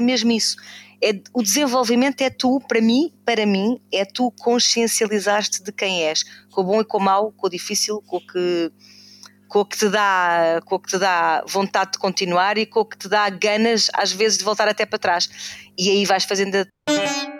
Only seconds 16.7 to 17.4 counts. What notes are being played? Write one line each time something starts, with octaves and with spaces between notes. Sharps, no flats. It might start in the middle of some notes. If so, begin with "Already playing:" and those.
D4
G3
C#4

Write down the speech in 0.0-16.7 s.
mesmo isso. É, o desenvolvimento é tu, para mim, para mim, é tu consciencializar-te de quem és, com o bom e com o mau, com o difícil, com o que com o que te dá, com o que te dá vontade de continuar e com o que te dá ganas às vezes de voltar até para trás. E aí vais fazendo a,